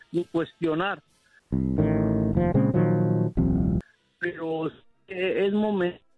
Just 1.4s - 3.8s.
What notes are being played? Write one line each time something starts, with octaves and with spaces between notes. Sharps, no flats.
C2
A1 A2 D#3
F1 D#2 F3
A#2 C#3 G#3 C4
A#2 D#3 F3 F#3
D#1 C2 C3 F3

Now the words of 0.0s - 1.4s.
ni cuestionar